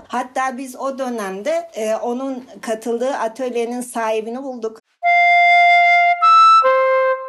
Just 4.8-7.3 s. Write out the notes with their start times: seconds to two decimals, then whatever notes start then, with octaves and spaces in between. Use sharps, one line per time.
5.03 F5
6.22 E6
6.63 C5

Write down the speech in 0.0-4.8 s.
Hatta biz o dönemde e, onun katıldığı atölyenin sahibini bulduk.